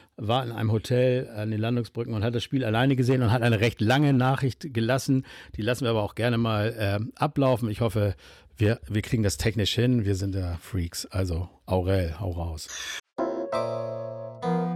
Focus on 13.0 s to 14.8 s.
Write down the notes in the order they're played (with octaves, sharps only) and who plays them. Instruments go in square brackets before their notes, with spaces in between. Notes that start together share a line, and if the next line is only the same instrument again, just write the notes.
[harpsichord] D#2 [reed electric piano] C4 E4 F4 [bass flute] C#5
[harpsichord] A#2 D#5 D6 [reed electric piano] C5 E5
[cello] F3 [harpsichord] B3 [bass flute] A#4